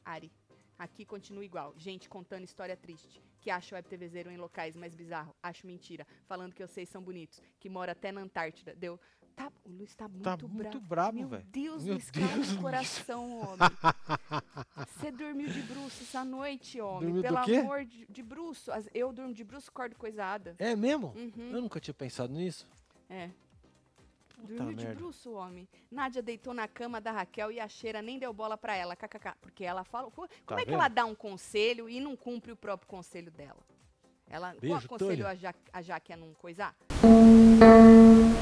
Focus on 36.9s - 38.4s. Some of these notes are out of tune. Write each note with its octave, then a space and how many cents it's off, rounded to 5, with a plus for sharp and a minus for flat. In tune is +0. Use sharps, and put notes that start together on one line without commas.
A3 +45
A3 +45